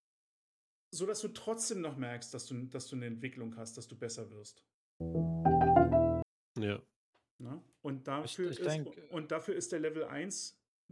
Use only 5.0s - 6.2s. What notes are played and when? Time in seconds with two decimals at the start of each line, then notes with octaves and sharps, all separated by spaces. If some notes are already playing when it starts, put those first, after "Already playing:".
Already playing: E2
5.15 E3
5.45 E1 G4 G5
5.61 G4 G5
5.76 E1 F4 F5
5.91 E4 E5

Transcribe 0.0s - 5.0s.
So dass du trotzdem noch merkst, dass du, dass du eine Entwicklung hast, dass du besser wirst.